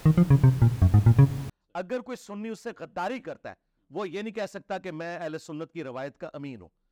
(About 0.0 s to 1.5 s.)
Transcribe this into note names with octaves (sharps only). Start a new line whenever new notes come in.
D#3
F3
C#3
C3
A#2
F#2
G#2
A#2
C#3